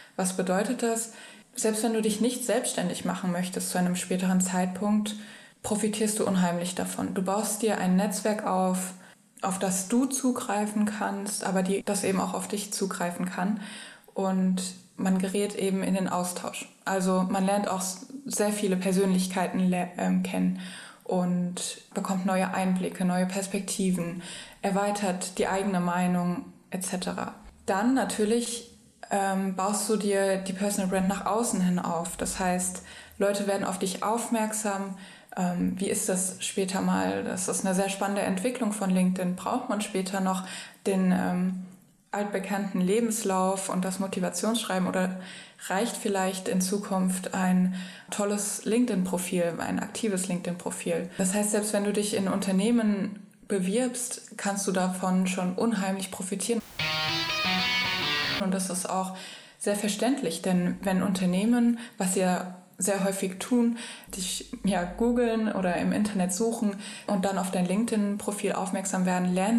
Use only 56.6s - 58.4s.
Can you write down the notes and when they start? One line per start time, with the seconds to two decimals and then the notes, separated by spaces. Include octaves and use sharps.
56.80 D#3
57.09 E4
57.30 D#5
57.45 F#3
57.58 B3
57.86 F#3
58.03 D3
58.22 C#2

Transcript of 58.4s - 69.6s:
und das ist auch sehr verständlich, denn wenn Unternehmen, was ja sehr häufig tun, dich ja googeln oder im Internet suchen und dann auf dein LinkedIn-Profil aufmerksam werden, lernen